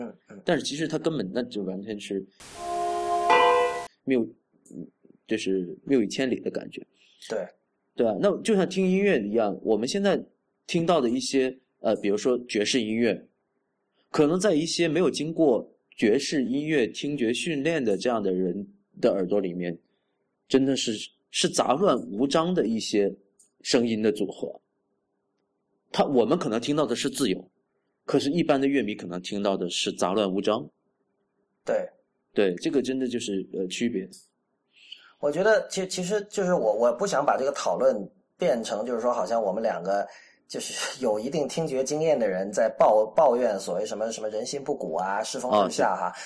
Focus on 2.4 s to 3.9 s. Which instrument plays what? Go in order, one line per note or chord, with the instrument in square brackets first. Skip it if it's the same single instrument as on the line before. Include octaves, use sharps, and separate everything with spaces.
[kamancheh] G#3 F4
[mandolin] B4 C5 [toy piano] A5 C6